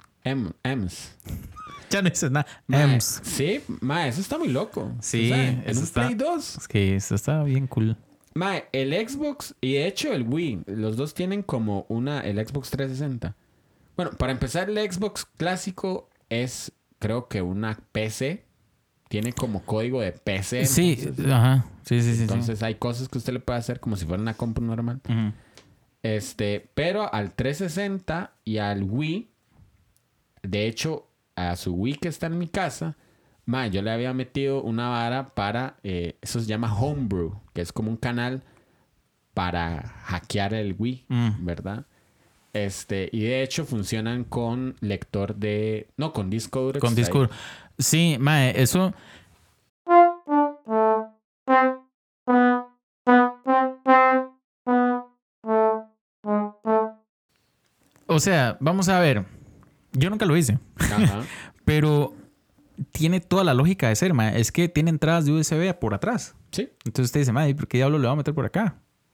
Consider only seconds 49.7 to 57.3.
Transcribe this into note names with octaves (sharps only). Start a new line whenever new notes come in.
F4
D4
A3
C4
B3
B3
C4
C4
B3
A3
G#3
A3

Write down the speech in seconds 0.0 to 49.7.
Em, ems. Ya no dices nada. Ems. Sí, mae, eso está muy loco. Sí, O sea, en eso un está- Play 2. Es que eso está bien cool. Mae, el Xbox y de hecho el Wii, los dos tienen como una, el Xbox 360. Bueno, para empezar, el Xbox clásico es, creo que una PC. Tiene como código de PC. Sí, entonces- ajá. Sí, sí, sí. sí. Entonces hay cosas que usted le puede hacer como si fuera una compu normal. Este, pero al 360 y al Wii, de hecho, a su Wii que está en mi casa, ma, yo le había metido una vara para, eh, eso se llama Homebrew, que es como un canal para hackear el Wii, Mm. ¿verdad? Este, y de hecho funcionan con lector de, no, con disco duro. Con disco. Sí, mae, eso.